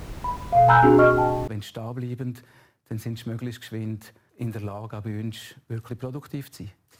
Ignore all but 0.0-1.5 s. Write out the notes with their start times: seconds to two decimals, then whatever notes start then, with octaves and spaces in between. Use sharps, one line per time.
0.24 B5
0.53 B2 F5
0.68 G#5 A#5 B5 E6 F#6 G6
0.83 C4 D4 F#4 G#4
0.98 D#5 C#6 F6
1.17 G5 A5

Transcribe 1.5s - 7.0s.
Wenn sie stehen bleiben, dann sind sie möglichst geschwind in der Lage, auch bei uns wirklich produktiv zu sein.